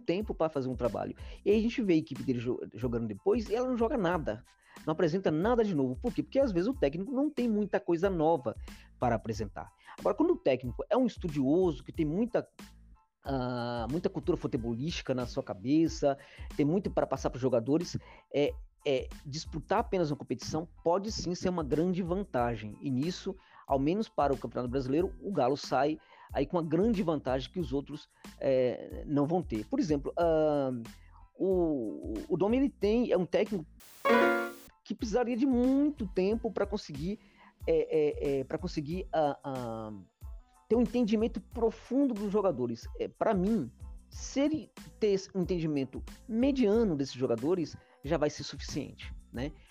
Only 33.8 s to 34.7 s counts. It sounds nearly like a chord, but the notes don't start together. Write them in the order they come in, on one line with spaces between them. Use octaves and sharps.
C#5 A#3 B4 C#4 F4